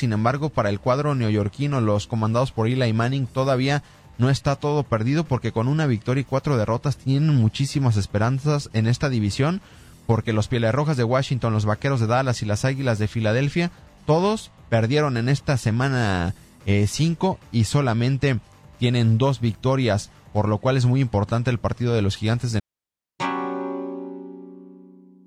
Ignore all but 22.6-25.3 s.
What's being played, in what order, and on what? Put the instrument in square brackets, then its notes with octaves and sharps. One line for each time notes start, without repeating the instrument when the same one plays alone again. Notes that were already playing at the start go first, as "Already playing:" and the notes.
[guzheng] F#3 B3 C#4 G4 D5 E5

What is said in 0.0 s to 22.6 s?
Sin embargo, para el cuadro neoyorquino, los comandados por Eli Manning todavía no está todo perdido porque con una victoria y cuatro derrotas tienen muchísimas esperanzas en esta división porque los Pieles Rojas de Washington, los Vaqueros de Dallas y las Águilas de Filadelfia, todos perdieron en esta semana 5 eh, y solamente tienen dos victorias, por lo cual es muy importante el partido de los Gigantes de